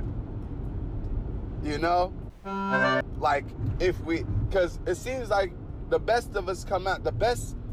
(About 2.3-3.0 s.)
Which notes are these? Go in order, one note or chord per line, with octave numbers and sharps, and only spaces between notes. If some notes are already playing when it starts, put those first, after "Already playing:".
G3
C3 C5
D5